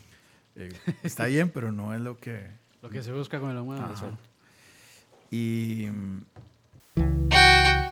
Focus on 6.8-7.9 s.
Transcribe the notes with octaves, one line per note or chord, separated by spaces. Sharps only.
C#2 E3
F#4 G5